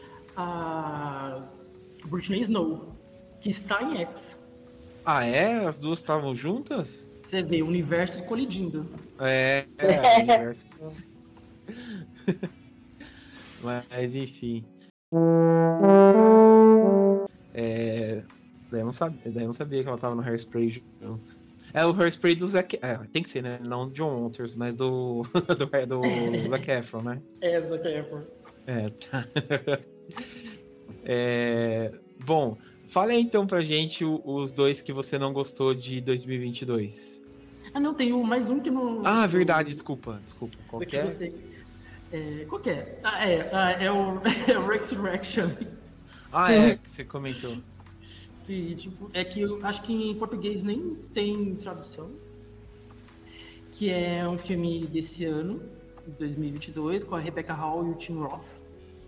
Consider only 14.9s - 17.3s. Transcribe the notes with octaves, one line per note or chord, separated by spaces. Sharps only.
E3
G3
A3
G3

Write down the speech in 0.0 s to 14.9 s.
a Britney Snow, que está em X. Ah, é? As duas estavam juntas? Você vê, universos colidindo. É, é o universo. Mas enfim.